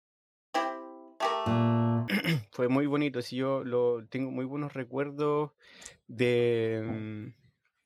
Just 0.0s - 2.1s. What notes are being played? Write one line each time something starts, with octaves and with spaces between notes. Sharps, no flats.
C4 E4 G4
A3 G4 A#4
A#2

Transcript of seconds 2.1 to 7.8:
fue muy bonito. Si yo lo tengo muy buenos recuerdos de, mm,